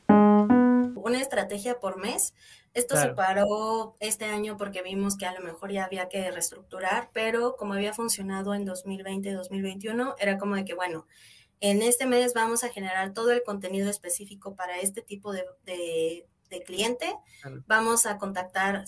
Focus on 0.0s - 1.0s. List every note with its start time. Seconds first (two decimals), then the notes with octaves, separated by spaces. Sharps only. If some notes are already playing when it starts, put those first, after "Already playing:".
0.09 G#3
0.50 B3